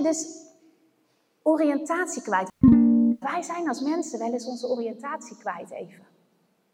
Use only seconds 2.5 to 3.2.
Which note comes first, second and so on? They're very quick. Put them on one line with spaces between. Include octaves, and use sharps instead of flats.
C4 A#3 D4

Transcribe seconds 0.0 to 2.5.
Dus oriëntatie kwijt.